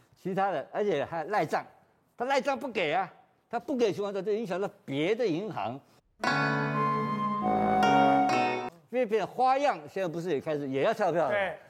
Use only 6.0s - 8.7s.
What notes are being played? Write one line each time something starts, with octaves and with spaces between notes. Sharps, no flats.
D3 A3 B3 C#4
C6
G#3
A1 F#5
C#3 A#4
B2 D#4 A4